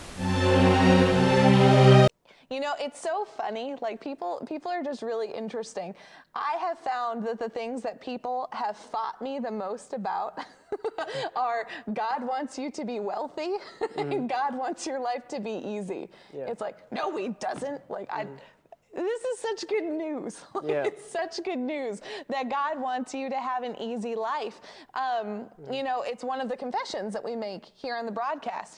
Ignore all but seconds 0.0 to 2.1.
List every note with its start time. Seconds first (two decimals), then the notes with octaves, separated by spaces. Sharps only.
0.14 F#2 F#3 C4 A5
0.59 A#5
1.04 C3 G3 C4 A5
1.49 D#5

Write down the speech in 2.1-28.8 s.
You know, it's so funny. Like people people are just really interesting. I have found that the things that people have fought me the most about are God wants you to be wealthy, and God wants your life to be easy. Yeah. It's like, no, he doesn't. Like I this is such good news. Like, Yeah. It's such good news that God wants you to have an easy life. Um, You know, it's one of the confessions that we make here on the broadcast.